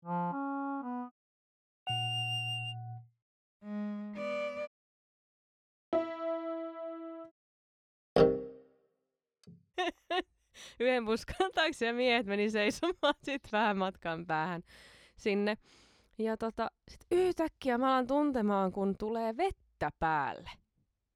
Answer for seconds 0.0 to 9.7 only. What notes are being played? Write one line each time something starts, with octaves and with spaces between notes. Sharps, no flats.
F3
C#4
B3
A#2 F#5 F7
G#3
B3 D5
E4 E5
C2 C3 D#3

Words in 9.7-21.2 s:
Yhden puskan taakse ja miehet meni seisomaan sitten vähän matkan päähän sinne. Ja tota, sit yhtäkkiä mä alan tuntemaan, kun tulee vettä päälle.